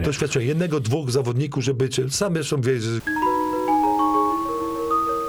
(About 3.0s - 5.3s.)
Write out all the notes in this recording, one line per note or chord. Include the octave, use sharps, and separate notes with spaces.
D#4 G#6
A#5
F#4 B4 B5
D#4
F#4 B4
D#4 G#5
G#4 C#5 A#5
D#4 C#6
G#4 C#5 C#6
E4
A#4 C#5
E4
A#4 C#5
E4 D#6
A#4 C#5